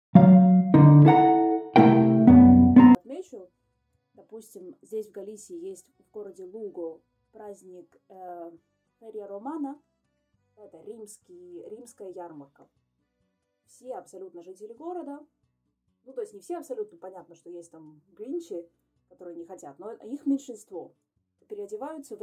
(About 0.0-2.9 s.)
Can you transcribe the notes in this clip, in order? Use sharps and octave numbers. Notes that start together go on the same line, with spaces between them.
F#3 F5
D3 D#4
E4 A4 F#5 A#5
C3 A3 E4 A#4 G5
C2 F#2 B3
B3 C4 A#5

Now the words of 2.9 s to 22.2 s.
отмечу. Допустим, здесь в Галисии есть в городе Луго праздник э, Ферия Романа. Это римский, римская ярмарка. Все абсолютно жители города, ну, то есть не все абсолютно, понятно, что есть там гринчи, которые не хотят, но их меньшинство. Переодеваются в